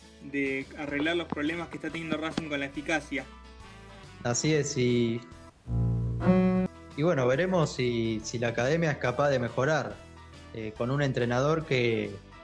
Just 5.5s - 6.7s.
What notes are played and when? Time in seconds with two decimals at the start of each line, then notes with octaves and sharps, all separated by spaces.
5.67 A#1
6.21 F#3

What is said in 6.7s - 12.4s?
y bueno, veremos si, si, la academia es capaz de mejorar eh, con un entrenador que,